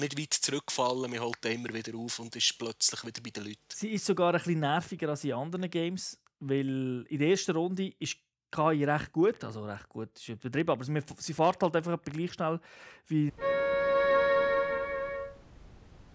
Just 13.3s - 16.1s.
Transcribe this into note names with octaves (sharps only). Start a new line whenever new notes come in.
A#4 C#5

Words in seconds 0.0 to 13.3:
nicht weit zurückfallen, man holt immer wieder auf und ist plötzlich wieder bei den Leuten. Sie ist sogar ein bisschen nerviger als in anderen Games, weil in der ersten Runde ist KI recht gut, also recht gut ist übertrieben, aber sie fährt halt einfach gleich schnell wie